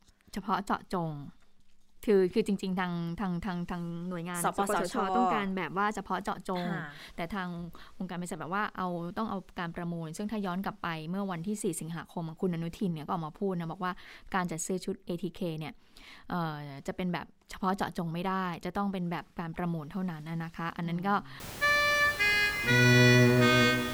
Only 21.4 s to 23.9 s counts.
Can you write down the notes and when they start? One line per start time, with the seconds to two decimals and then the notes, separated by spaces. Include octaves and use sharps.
21.62 D5
22.19 G#4
22.68 B2 B4
23.40 D#4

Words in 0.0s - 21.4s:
เฉพาะเจาะจงคือคือจริง ๆ ทางทางทางทางหน่วยงานสปสชต้องการแบบว่าเฉพาะเจาะจงค่ะแต่ทาง องค์การเภสัชแบบว่าเอาต้องเอาการประมูล ซึ่งถ้าย้อนกลับไปเมื่อวันที่ 4 สิงหาคมคุณอนุทินเนี่ยก็ออกมาพูดนะบอกว่า การจัดซื้อชุด ATK เนี่ย เอ่อจะเป็นแบบ เฉพาะเจาะจงไม่ได้ จะต้องเป็นแบบการประมูลเท่านั้นนะคะ อันนั้นก็